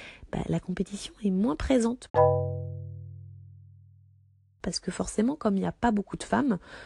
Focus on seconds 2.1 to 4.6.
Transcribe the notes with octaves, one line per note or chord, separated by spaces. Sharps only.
G2 C#3 B4 D#5 G5 B5